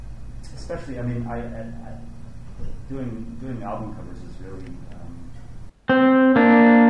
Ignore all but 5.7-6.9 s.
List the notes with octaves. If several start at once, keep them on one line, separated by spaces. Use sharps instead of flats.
C4
A#3 D4